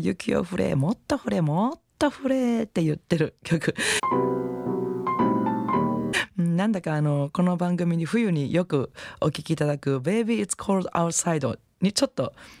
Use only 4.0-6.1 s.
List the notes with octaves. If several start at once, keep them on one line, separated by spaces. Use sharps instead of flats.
C6
C2 C3 F#3 B3 B5
C2 B2 F#3
C6
B1 A2 G3 C4 D#4 B5
A5
C6
E1 D#2 D#3 G3 B5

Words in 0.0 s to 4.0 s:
雪を降れ、もっと降れ、もっと降れって言ってる曲。